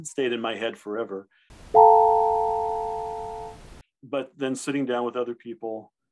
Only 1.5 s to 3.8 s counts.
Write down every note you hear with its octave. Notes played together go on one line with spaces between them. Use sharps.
A4 F5 G5 A5 A#5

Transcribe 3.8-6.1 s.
But then sitting down with other people